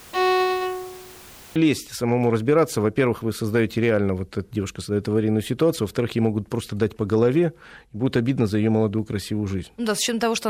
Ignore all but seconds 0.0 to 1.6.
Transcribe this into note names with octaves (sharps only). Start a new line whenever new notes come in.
F#4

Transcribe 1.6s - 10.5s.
лезть самому разбираться. Во-первых, вы создаете реально, вот эта девушка создает аварийную ситуацию, во-вторых, ей могут просто дать по голове, и будет обидно за ее молодую красивую жизнь. Ну да, с учетом того, что